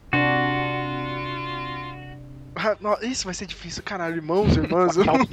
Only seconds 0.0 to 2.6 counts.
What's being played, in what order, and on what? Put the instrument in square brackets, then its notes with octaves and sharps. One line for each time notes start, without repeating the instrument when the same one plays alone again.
[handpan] C3 D4 [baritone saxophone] F4 [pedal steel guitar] F#4